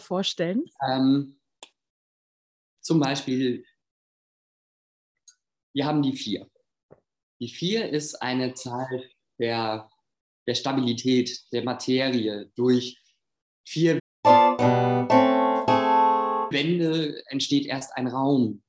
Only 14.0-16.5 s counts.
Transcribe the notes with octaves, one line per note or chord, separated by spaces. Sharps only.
B3 F4 C5 D5 A5
B2 G3 B3
A3 C4 C#4
A3 C4 G#4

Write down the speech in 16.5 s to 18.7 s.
Wände entsteht erst ein Raum,